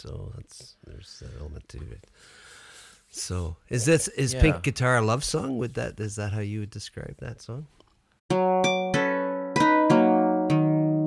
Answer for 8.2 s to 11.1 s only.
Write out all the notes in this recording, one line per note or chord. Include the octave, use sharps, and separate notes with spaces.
F#3
D6
C#4 A4 B4
D#4 B4
F#3 A#3
D#3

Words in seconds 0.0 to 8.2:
So that's there's that element to it. So is this is Yeah. Pink Guitar a love song? Would that is that how you would describe that song?